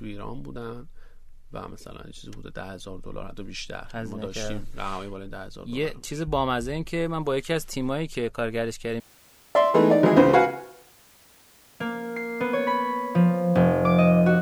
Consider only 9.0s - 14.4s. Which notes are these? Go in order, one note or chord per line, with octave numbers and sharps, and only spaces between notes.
D5 E5 C6
E3 G#3 A3 B3 D#4
D#4 D5
G#1 E3 G#3 E4 G#4
C#2 C#3 B3 C5
F#4 B4 F5 F#5 G#5
A#3
C7
B3
C#5
B5
F3
F1
D6
D#5
F#4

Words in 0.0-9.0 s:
ایران بودن و مثلا یه چیزی بوده ده هزار دلار حتی بیشتر. ما داشتیم رقمای بالای ده هزار یه دلار. چیز بامزه این که من با یکی از تیمایی که کارگردشگری